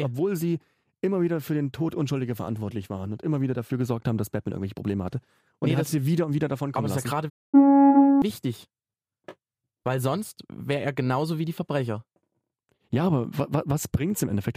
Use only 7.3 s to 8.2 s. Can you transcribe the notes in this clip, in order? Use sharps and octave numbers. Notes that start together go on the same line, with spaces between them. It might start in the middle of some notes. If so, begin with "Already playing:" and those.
C#4
C#4